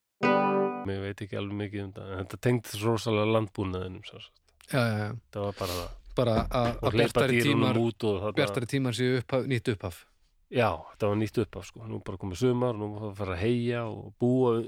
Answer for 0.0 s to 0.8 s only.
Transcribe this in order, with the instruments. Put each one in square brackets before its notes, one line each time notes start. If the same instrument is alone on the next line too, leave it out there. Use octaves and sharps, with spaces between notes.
[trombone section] D3 G3 [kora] B3 B4